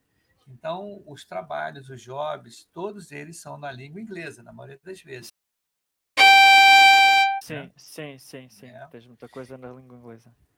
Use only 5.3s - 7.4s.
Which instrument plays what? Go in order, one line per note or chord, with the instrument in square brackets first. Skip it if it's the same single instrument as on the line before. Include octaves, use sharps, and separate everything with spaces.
[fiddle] G5